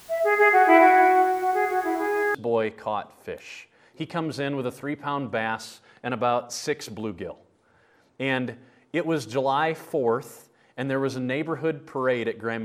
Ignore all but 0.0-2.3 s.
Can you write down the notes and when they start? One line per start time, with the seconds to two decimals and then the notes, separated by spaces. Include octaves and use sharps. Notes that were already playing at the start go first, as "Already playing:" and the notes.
0.09 E5
0.24 G#4
0.38 G#4
0.52 F#4
0.67 E4
0.81 F#4
1.40 F#4
1.54 G#4
1.69 F#4
1.84 E4
1.98 G#4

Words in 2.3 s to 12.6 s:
boy caught fish. He comes in with a three pound bass and about six bluegill. And it was July 4th, and there was a neighborhood parade at Graham